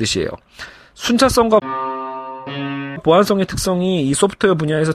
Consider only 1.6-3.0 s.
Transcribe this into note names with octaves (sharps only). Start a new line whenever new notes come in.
C3
C#3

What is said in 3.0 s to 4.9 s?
보안성의 특성이 이 소프트웨어 분야에서